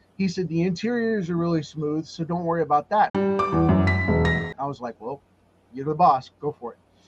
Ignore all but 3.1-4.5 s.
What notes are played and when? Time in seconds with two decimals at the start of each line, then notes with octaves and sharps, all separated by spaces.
3.15 G3
3.39 D6
3.52 E2
3.69 F#2
3.87 B6
4.08 E1
4.25 A#6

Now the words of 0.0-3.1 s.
He said the interiors are really smooth, so don't worry about that.